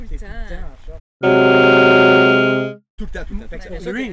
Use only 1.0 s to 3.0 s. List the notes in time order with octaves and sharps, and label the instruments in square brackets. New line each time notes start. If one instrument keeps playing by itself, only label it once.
[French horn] C3 [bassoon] F#3 [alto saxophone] G#3 [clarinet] F6